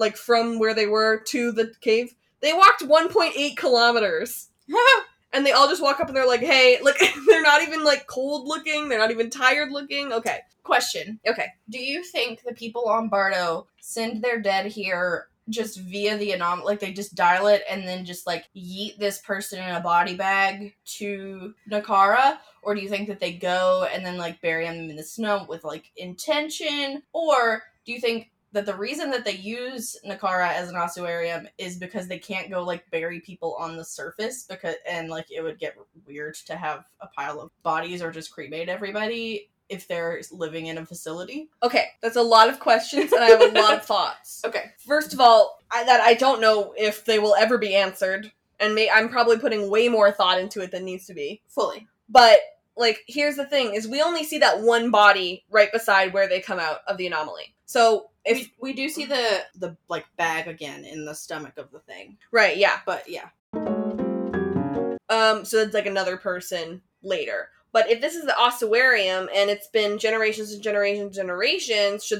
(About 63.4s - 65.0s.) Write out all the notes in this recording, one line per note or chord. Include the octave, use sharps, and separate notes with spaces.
A3 D#4
G#3 A3 F#4 C#5
G3 A3 C4 F4
F2 G3 F#4 G4 G#6
C#3 D4
A#3 C#4 F#4